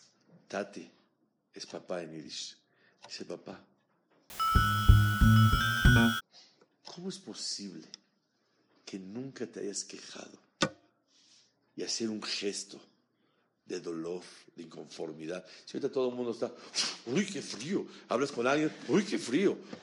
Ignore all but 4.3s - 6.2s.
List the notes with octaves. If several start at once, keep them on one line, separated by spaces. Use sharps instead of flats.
E6
F6
G#2 F#6
G#2
A2 F#6
E6
A#2 F6
G6
G6
B2 F#6
A#2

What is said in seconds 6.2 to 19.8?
¿cómo es posible que nunca te hayas quejado y hacer un gesto de dolor, de inconformidad? Si ahorita todo el mundo está, uy, qué frío. Hablas con alguien, uy, qué frío,